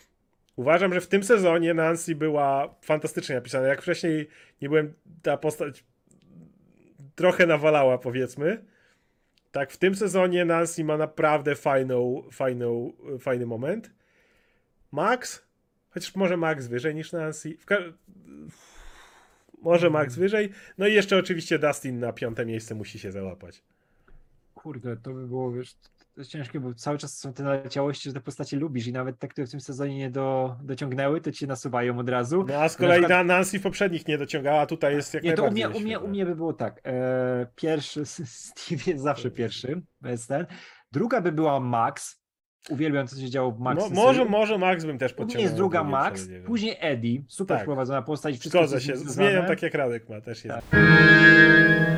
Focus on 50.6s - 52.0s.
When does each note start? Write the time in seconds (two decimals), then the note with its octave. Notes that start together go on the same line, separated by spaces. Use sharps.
50.73 D#3 E3 G#3 D#4 A#4 C5 G#6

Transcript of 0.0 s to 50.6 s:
Uważam, że w tym sezonie Nancy była fantastycznie napisana. Jak wcześniej nie byłem, ta postać trochę nawalała, powiedzmy. Tak, w tym sezonie Nancy ma naprawdę fajną, fajną, fajny moment. Max, chociaż może Max wyżej niż Nancy. Może Max wyżej. No i jeszcze oczywiście Dustin na piąte miejsce musi się załapać. Kurde, to by było, wiesz, to jest ciężkie, bo cały czas są te naleciałości, że te postacie lubisz i nawet te, które w tym sezonie nie do, dociągnęły, to ci się nasuwają od razu. No a z kolei przykład- na Nancy w poprzednich nie dociągała, a tutaj jest jak Nie, to u mnie, u, mnie, u mnie by było tak. E, pierwszy, Steve jest zawsze pierwszy, bez ten. Druga by była Max. Uwielbiam, co się działo w Max. Mo, może, może Max bym też podciągnął. jest druga Max, później Eddie, super Tak. prowadzona postać. wszystko, Zgodzę się, zmieniam tak jak Radek ma, też się Tak.